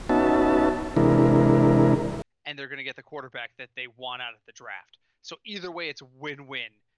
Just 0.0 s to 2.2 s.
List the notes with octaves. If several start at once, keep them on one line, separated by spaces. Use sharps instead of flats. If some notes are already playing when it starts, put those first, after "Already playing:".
B3 C#4 D#4 F#4 E5 A5
C3 E3 G#3 D4 E4 A#4